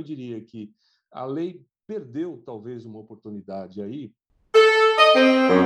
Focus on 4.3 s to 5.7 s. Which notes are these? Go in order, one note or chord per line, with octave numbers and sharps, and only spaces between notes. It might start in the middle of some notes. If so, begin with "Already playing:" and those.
A4
D#5
C4
F#2